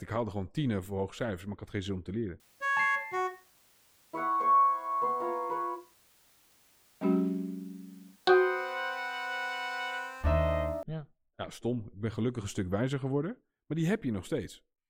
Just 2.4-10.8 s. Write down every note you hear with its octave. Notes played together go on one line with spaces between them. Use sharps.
C#5
A5 C7
F#4
E4 C#5 E5 F#5
C5 C#5 C#6
B3 C6
F4 C#5 A#5
B4 C#5
F#3 G#3 C4 C#4 F#4 G4
C4 F#4 B4 C5 F#5 G5 D#6
D#2 D4 D#4 C5 D#5 E5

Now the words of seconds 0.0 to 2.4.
Ik haalde gewoon tienen voor hoge cijfers, maar ik had geen zin om te leren.